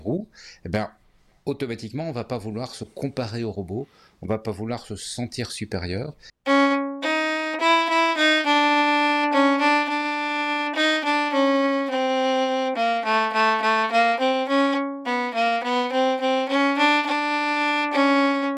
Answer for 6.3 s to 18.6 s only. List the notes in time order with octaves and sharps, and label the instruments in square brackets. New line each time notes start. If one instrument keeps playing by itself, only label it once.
[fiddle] C#4
D#4
E4
E4
D#4
D4
C#4
D4
D4
D#4
D4
C#4
C4
A#3
A3
A3
A3
A#3
C4
C#4
B3
A#3
B3
C4
C4
C#4
D4
D4
C#4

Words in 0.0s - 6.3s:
roues, eh ben automatiquement on va pas vouloir se comparer au robot, on va pas vouloir se sentir supérieur,